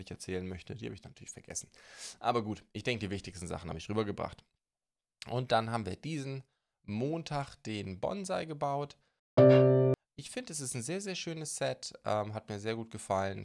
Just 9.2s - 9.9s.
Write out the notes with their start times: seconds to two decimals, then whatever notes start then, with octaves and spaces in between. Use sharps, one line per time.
9.37 C3 D5